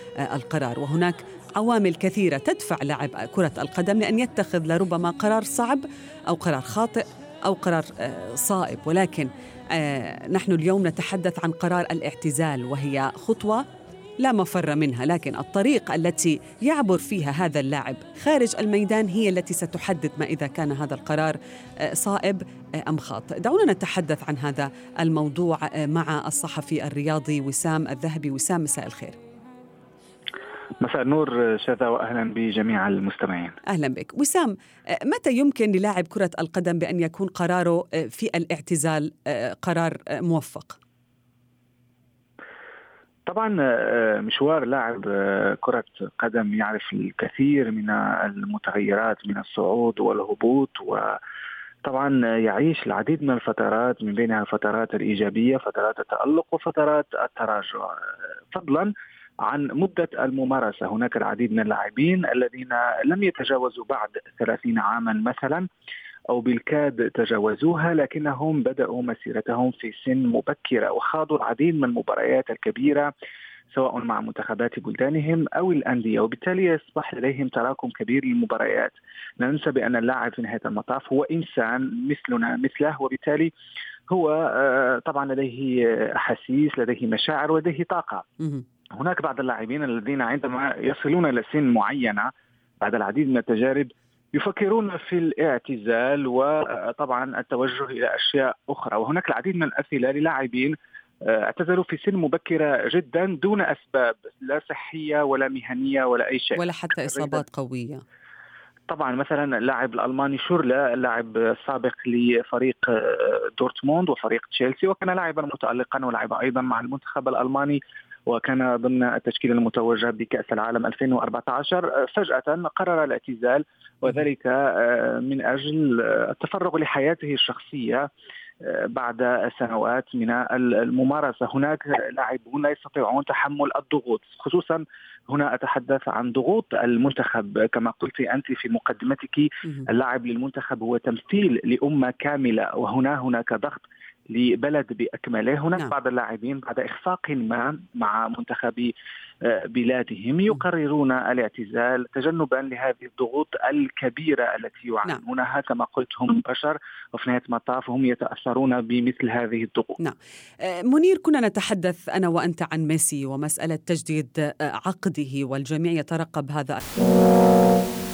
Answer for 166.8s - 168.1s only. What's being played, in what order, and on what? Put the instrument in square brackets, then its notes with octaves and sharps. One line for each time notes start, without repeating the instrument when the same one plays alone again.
[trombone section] B2 F#3 A#3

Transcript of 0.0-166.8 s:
القرار. وهناك عوامل كثيرة تدفع لاعب كرة القدم لأن يتخذ لربما قرار صعب أو قرار خاطئ أو قرار صائب. ولكن نحن اليوم نتحدث عن قرار الاعتزال وهي خطوة لا مفر منها لكن الطريق التي يعبر فيها هذا اللاعب خارج الميدان هي التي ستحدد ما إذا كان هذا القرار آه، صائب آه، أم خاطئ دعونا نتحدث عن هذا الموضوع آه، مع الصحفي الرياضي وسام الذهبي وسام مساء الخير مساء النور شذا واهلا بجميع المستمعين. أهلا بك، وسام متى يمكن للاعب كرة القدم بأن يكون قراره في الاعتزال قرار موفق؟ طبعا مشوار لاعب كرة قدم يعرف الكثير من المتغيرات من الصعود والهبوط و طبعا يعيش العديد من الفترات من بينها الفترات الإيجابية فترات التألق وفترات التراجع. فضلا عن مدة الممارسة. هناك العديد من اللاعبين الذين لم يتجاوزوا بعد 30 عاما مثلا. أو بالكاد تجاوزوها لكنهم بدأوا مسيرتهم في سن مبكرة. وخاضوا العديد من المباريات الكبيرة سواء مع منتخبات بلدانهم أو الأندية. وبالتالي يصبح لديهم تراكم كبير للمباريات. لا ننسى بأن اللاعب في نهاية المطاف هو إنسان مثلنا مثله. وبالتالي هو آه، طبعا لديه أحاسيس لديه مشاعر ولديه طاقة. هناك بعض اللاعبين الذين عندما يصلون إلى سن معينة بعد العديد من التجارب يفكرون في الاعتزال وطبعا التوجه إلى أشياء أخرى. وهناك العديد من الامثله للاعبين آه، اعتزلوا في سن مبكرة جدا دون أسباب لا صحية ولا مهنية ولا أي شيء. ولا حتى إصابات قوية. طبعا مثلا اللاعب الألماني شورلا اللاعب السابق لفريق آه، دورتموند وفريق تشيلسي وكان لاعبا متالقا ولعب أيضا مع المنتخب الألماني وكان ضمن التشكيله المتوجه بكأس العالم 2014 آه، فجأة قرر الاعتزال وذلك من أجل التفرغ لحياته الشخصية بعد سنوات من الممارسة. هناك لاعبون لا يستطيعون تحمل الضغوط. خصوصا هنا أتحدث عن ضغوط المنتخب. كما قلت أنت في مقدمتك اللاعب للمنتخب هو تمثيل لأمة كاملة. وهنا هناك ضغط لبلد بأكمله. هناك نعم. بعض اللاعبين بعد إخفاق ما مع منتخب آه، بلادهم يقررون الاعتزال تجنبا لهذه الضغوط الكبيرة التي يعانونها. نعم. كما قلت هم بشر وفي نهايه المطاف هم يتأثرون بمثل هذه الضغوط. نعم. آه، منير كنا نتحدث أنا وأنت عن ميسي ومسألة تجديد آه، عقده والجميع يترقب هذا